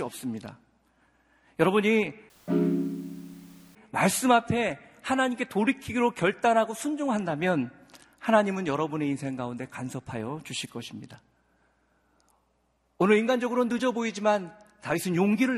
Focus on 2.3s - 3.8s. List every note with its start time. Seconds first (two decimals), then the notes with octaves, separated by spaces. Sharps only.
2.48 F3 G#3 C4 C#4 F4 G#4